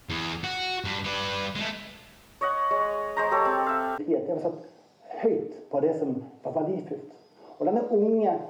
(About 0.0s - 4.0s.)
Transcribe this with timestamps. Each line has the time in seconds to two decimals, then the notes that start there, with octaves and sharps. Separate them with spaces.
0.10 E2
0.44 F#4
0.84 G2
1.04 G3 B4
1.56 G#3 A3
2.41 C#5 D#5 F#5
2.71 G#3 C#5
3.17 G#3 C5 A#5
3.31 G4 A4 C#5
3.45 C4
3.66 E5 F5